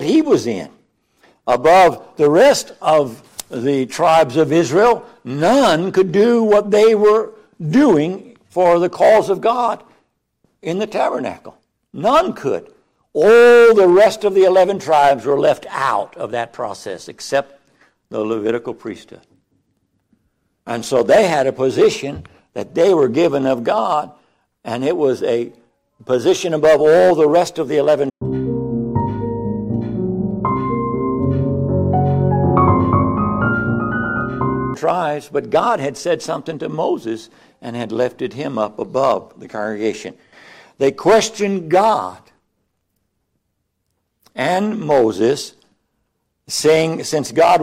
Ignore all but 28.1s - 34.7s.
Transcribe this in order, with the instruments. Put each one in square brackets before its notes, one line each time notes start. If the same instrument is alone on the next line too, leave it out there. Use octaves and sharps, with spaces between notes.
[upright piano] C2
A#3
A#2
G#1 A#5
A#3
G#2
A#1
F#3
G#2
C2 C6
A#3
C3
F#1
F#1
F#2
F#1 F#5
F#3
G#5
F2
C#6
G#1 C6
G#1 C#6
G#2 D#6
A#1 F6
A#1
D#6
A#2 F#6
F6
C2 D#6
C2 C6